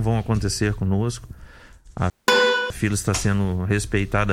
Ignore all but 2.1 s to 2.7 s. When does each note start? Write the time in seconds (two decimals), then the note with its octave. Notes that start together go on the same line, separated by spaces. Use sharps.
2.28 B4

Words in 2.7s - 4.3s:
fila está sendo respeitada